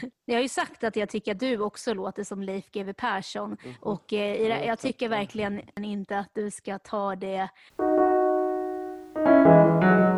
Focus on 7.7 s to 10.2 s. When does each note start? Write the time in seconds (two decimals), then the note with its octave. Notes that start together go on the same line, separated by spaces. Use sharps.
7.79 D#4 F#4
7.98 D#4 F#4
9.16 D#4
9.26 C#4 E4
9.45 E3 G#3
9.63 E3
9.81 F#3
9.89 G#3
9.99 F#3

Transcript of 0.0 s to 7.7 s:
Jag har ju sagt att jag tycker att du också låter som Leif GW Persson och eh, jag tycker verkligen inte att du ska ta det